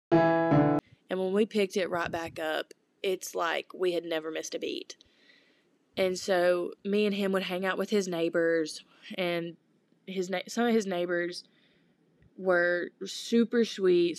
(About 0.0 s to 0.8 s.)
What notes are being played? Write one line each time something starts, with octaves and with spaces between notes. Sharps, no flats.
E3
D3